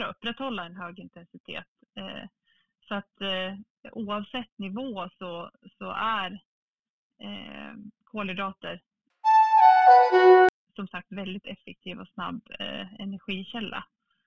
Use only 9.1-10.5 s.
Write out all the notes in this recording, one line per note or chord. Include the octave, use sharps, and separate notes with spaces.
A5
G#5
F#5
B4
F#4